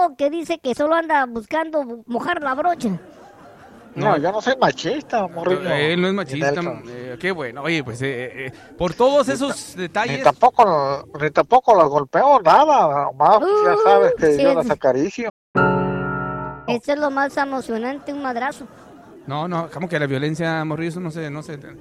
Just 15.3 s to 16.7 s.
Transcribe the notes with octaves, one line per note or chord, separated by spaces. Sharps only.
B1 C#3 F#3 A4 E6 F6